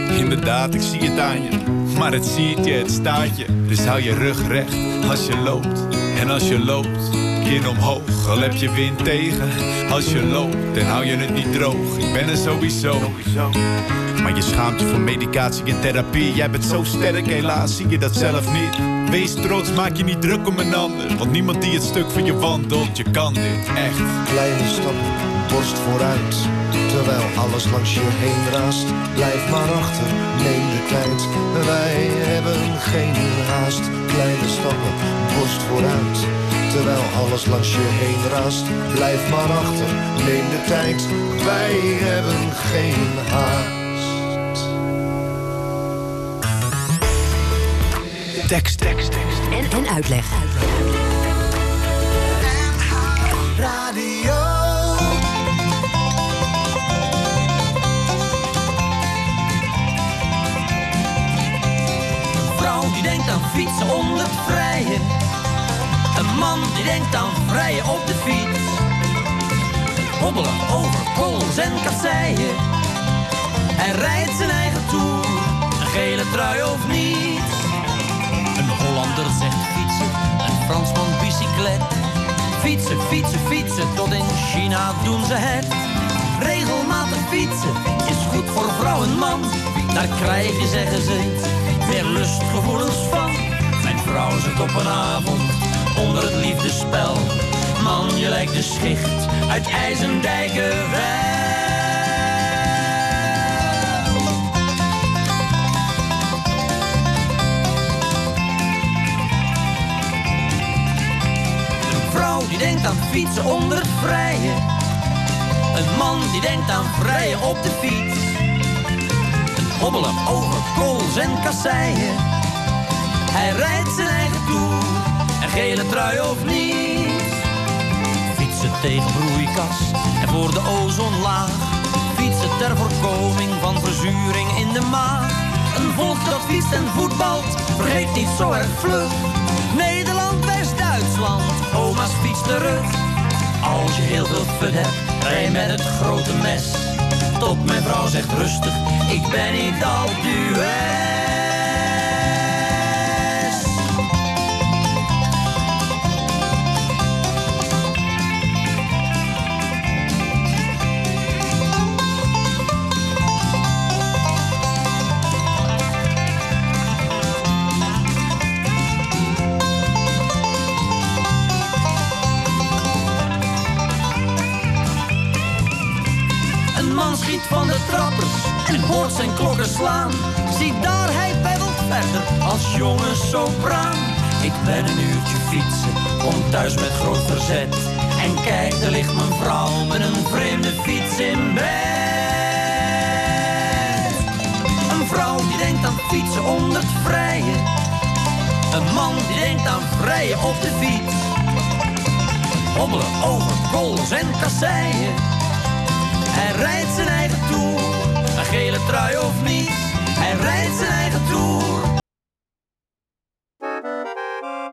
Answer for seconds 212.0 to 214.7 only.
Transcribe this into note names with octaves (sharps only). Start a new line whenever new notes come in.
C#4 D#4 F#4 A4 C#5 G#5
B3 D4 E5 F#5
G4 A#4 F5 A#5 B5
G4 A#4 C5 G5 G#5
C#4 C5 F5 D6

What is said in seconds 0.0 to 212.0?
Inderdaad, ik zie het aan je. Maar het ziet je, het staat je. Dus hou je rug recht als je loopt. En als je loopt, kin omhoog, al heb je wind tegen. Als je loopt, dan hou je het niet droog. Ik ben er sowieso. Maar je schaamt je voor medicatie en therapie. Jij bent zo sterk, helaas zie je dat zelf niet. Wees trots, maak je niet druk om een ander. Want niemand die het stuk van je wandelt, je kan dit echt. Kleine stappen, borst vooruit. Terwijl alles langs je heen raast, blijf maar achter, neem de tijd. Wij hebben geen haast. Kleine stappen, borst vooruit. Terwijl alles langs je heen raast, blijf maar achter, neem de tijd. Wij hebben geen haast. Tekst, tekst, tekst. En, en uitleg. Radio. Die denkt aan fietsen onder het vrije. Een man die denkt aan vrijen op de fiets. Hobbelen over kools en kasseien. Hij rijdt zijn eigen toer, een gele trui of niet. Een Hollander zegt fietsen, een Fransman bicyclet. Fietsen, fietsen, fietsen, tot in China doen ze het. Regelmatig fietsen is goed voor vrouw en man. Daar krijg je, zeggen ze, weer lustgevoelens van. Mijn vrouw zit op een avond onder het liefdespel. Man, je lijkt de schicht uit IJzendijken vrouw die denkt aan fietsen onder het vrije. Een man die denkt aan vrijen op de fiets. Een hobbelen over en kasseien. Hij rijdt zijn eigen toer, een gele trui of niet. Fietsen tegen broeikas en voor de ozonlaag. Fietsen ter voorkoming van verzuring in de maag. Een volk dat fietst en voetbalt, vergeet niet zo erg vlug. Nederland, West-Duitsland, oma's fiets terug. Als je heel veel fun hebt, rij met het grote mes. Tot mijn vrouw zegt rustig, ik ben niet al duet. en hoort zijn klokken slaan. Zie daar, hij peddelt verder als jonge sopraan. Ik ben een uurtje fietsen, kom thuis met groot verzet. En kijk, er ligt mijn vrouw met een vreemde fiets in bed. Een vrouw die denkt aan fietsen onder het vrije. Een man die denkt aan vrije op de fiets. Hommelen over kolos en kasseien. Hij rijdt zijn eigen toer gele trui of niet. Hij rijdt zijn eigen toer,